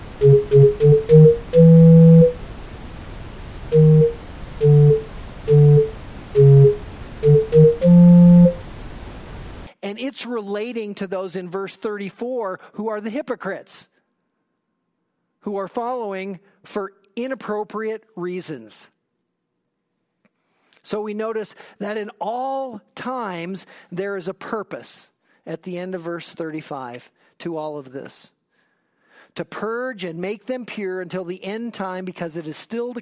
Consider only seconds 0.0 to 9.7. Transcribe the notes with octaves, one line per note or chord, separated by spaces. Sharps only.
C#3
C#3
D3
D#3
E3
D#3
D3
D3
C#3
D3
D#3
F3